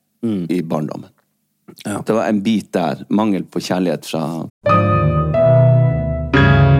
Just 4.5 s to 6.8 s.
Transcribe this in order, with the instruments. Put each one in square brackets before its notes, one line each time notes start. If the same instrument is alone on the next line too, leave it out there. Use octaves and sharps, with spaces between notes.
[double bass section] G#2 D3 F3 [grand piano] D5 D#6
[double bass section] D#2
[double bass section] B2 D#3 B3 [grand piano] E5
[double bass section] D2
[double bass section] D2 G2 E3 [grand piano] C#3 G#6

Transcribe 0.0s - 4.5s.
i barndommen. Ja. Det var en bit der. Mangel på kjærlighet fra